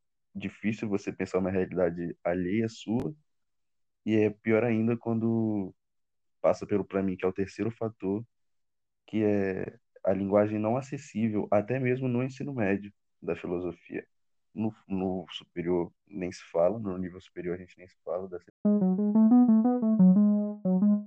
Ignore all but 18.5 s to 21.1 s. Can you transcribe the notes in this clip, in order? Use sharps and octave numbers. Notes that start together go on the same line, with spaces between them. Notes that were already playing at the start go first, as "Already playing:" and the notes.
G#3
F#3
G#3
A3
B3
A3
B3
A3
F#3
G#3
F#3
G#3